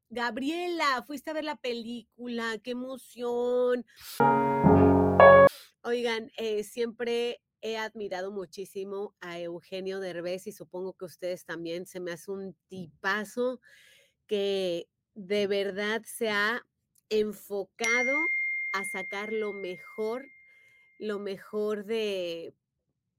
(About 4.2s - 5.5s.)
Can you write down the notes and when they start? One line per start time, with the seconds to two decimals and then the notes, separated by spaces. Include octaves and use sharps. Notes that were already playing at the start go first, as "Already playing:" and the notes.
Already playing: C#3 A#3 G#4 A#4
4.63 F#1 F#2 C#3
5.20 C#5